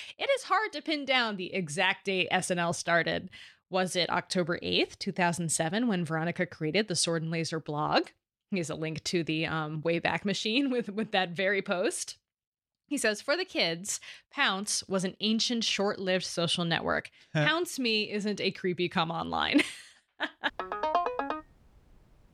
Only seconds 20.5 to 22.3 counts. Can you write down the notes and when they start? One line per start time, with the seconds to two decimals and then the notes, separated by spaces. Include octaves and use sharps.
20.59 F#3
20.72 G#3
20.83 D#4
20.95 F4
21.06 B4
21.19 C#4
21.30 D#4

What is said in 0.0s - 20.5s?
It is hard to pin down the exact date SNL started. Was it October 8th, 2007, when Veronica created the Sword and Laser blog? Here's a link to the um, Wayback Machine with, with that very post. He says, for the kids, Pownce was an ancient, short lived social network. Pownce Me isn't a creepy come online.